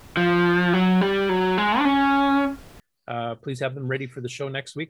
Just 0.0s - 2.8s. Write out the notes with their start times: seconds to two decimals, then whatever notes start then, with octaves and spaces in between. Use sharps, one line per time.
0.17 F3
0.74 F#3
1.01 G3
1.29 F#3
1.58 G#3
1.79 D4
1.85 C#4